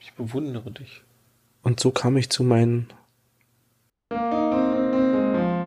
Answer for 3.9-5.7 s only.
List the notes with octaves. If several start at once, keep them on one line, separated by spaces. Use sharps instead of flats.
A#3
D#4
C4
C4
C4
G#3
F3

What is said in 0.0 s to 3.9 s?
Ich bewundere dich. Und so kam ich zu meinen,